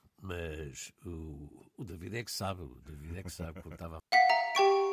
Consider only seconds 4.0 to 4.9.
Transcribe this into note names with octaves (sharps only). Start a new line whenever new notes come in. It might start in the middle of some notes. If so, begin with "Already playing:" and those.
F5 F#5 B6
E5 A#5
G4 G5 C#6 D7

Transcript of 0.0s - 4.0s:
Mas o, o David é que sabe, o David é que sabe quando estava à